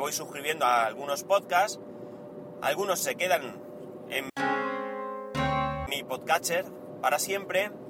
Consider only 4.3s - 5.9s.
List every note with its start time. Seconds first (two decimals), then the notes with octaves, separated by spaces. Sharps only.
4.37 G#3 C4 C#4 G#5
4.62 C6
5.35 D2 C4 C#5 G5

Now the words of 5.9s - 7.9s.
mi podcatcher para siempre,